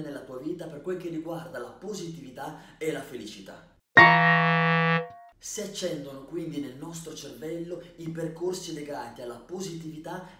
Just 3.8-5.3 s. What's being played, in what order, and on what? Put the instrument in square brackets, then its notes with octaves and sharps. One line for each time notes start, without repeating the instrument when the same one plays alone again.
[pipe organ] E3 [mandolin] F5 A#5 C#6 [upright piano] A#6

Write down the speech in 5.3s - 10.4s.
Si accendono quindi nel nostro cervello i percorsi legati alla positività